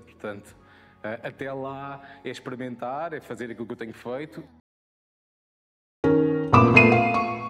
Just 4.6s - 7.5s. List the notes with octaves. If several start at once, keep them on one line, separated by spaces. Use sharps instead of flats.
D#3 C#4 A#4
A1 A#2 B3 B5 D6 E7
A#2 A3 B3 C7 D#7
F5
C#6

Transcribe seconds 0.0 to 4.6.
portanto, até lá é experimentar, é fazer aquilo que eu tenho feito.